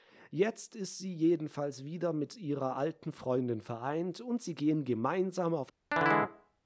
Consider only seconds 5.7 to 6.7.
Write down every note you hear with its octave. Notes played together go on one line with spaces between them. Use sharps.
D3 E3 G#3 D4 E4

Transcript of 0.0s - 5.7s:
Jetzt ist sie jedenfalls wieder mit ihrer alten Freundin vereint und sie gehen gemeinsam auf